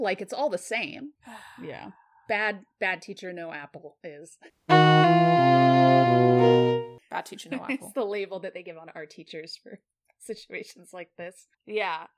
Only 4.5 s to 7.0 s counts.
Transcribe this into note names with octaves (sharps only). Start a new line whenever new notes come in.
D#3 F#4
E3 F4
C3
B2
A#4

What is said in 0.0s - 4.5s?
Like, it's all the same. Yeah. Bad, bad teacher, no apple is.